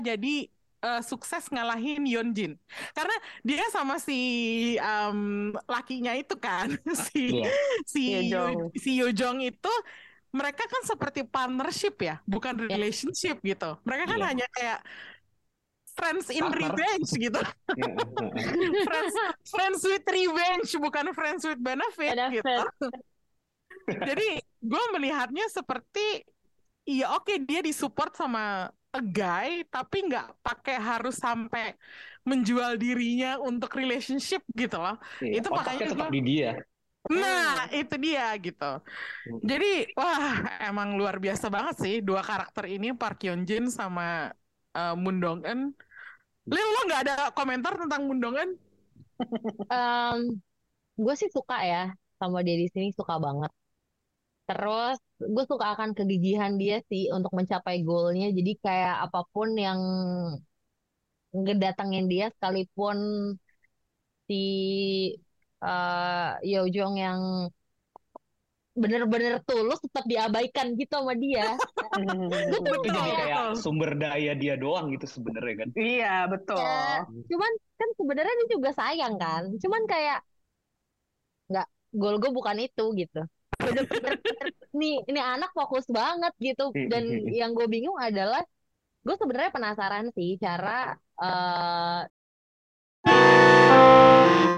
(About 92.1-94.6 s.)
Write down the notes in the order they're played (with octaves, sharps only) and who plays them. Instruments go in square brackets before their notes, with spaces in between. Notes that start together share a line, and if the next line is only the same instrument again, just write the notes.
[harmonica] B3 F#4 A5 [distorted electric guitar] E4 A#4
[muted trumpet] C4
[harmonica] F3